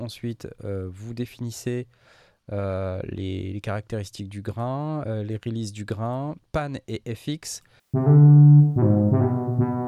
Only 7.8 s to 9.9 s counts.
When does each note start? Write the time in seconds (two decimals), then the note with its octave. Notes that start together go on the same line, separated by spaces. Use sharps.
7.94 C3
8.06 D3
8.76 B2
8.82 G#2
9.11 C3
9.20 B2
9.59 B2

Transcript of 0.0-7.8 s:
Ensuite, vous définissez les, les caractéristiques du grain, les releases du grain, pan et FX.